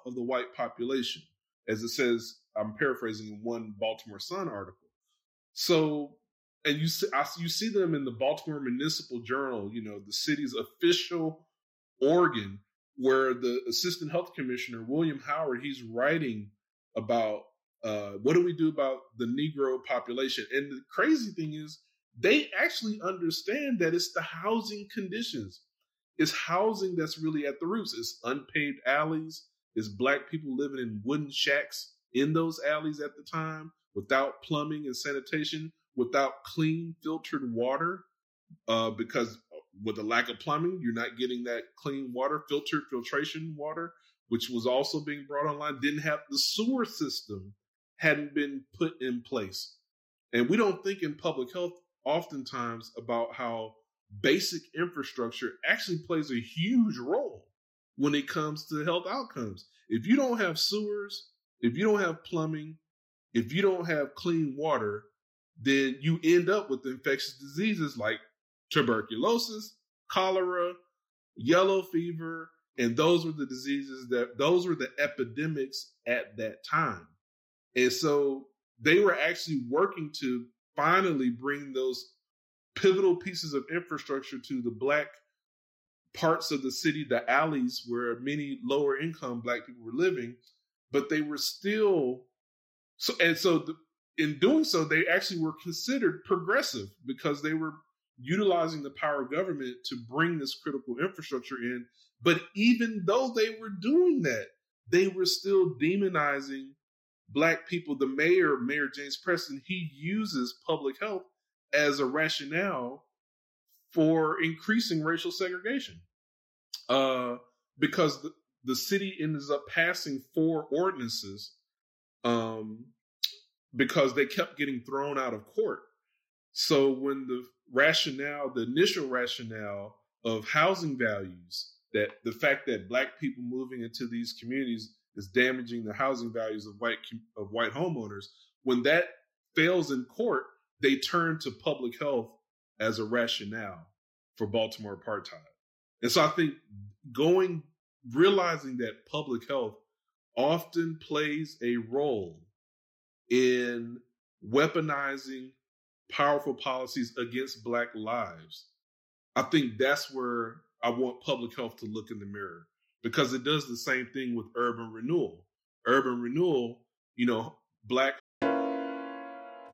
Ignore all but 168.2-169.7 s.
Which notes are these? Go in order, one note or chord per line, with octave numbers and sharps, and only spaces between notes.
A#3 C#4 E4 F4 B4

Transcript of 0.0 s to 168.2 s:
of the white population, as it says, I'm paraphrasing one Baltimore Sun article. So and you see, I, you see them in the Baltimore Municipal Journal, you know, the city's official organ, where the assistant health commissioner William Howard he's writing about uh, what do we do about the Negro population. And the crazy thing is, they actually understand that it's the housing conditions. It's housing that's really at the roots. It's unpaved alleys. It's black people living in wooden shacks in those alleys at the time without plumbing and sanitation without clean filtered water uh, because with the lack of plumbing, you're not getting that clean water, filtered filtration water, which was also being brought online. Didn't have the sewer system hadn't been put in place. And we don't think in public health oftentimes about how basic infrastructure actually plays a huge role when it comes to health outcomes. If you don't have sewers, if you don't have plumbing, if you don't have clean water, then you end up with infectious diseases like tuberculosis, cholera, yellow fever, and those were the diseases that those were the epidemics at that time. And so they were actually working to finally bring those pivotal pieces of infrastructure to the black parts of the city, the alleys where many lower income black people were living, but they were still so and so the, in doing so they actually were considered progressive because they were utilizing the power of government to bring this critical infrastructure in but even though they were doing that they were still demonizing black people the mayor mayor james preston he uses public health as a rationale for increasing racial segregation. Uh, because the, the city ends up passing four ordinances um, because they kept getting thrown out of court. So when the rationale, the initial rationale of housing values, that the fact that black people moving into these communities is damaging the housing values of white of white homeowners, when that fails in court, they turn to public health as a rationale for Baltimore apartheid. And so I think going, realizing that public health often plays a role in weaponizing powerful policies against Black lives. I think that's where I want public health to look in the mirror because it does the same thing with urban renewal. Urban renewal, you know, black